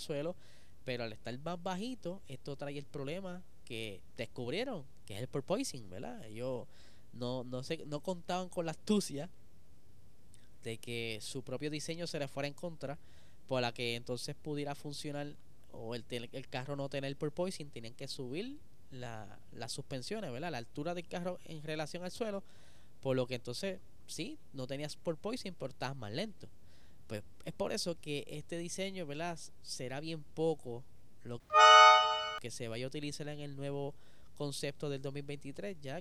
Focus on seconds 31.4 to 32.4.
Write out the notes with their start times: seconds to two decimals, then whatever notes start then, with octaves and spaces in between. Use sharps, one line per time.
31.52 D#5
31.56 A4
31.59 F#5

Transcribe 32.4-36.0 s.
que se vaya a utilizar en el nuevo concepto del 2023, ya